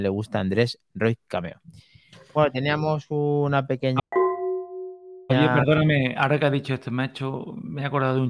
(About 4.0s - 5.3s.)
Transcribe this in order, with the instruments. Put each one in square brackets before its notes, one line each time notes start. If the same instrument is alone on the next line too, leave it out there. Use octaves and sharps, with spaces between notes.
[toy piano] F#4 F5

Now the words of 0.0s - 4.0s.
le gusta a Andrés Roy Cameo. Bueno, teníamos una pequeña.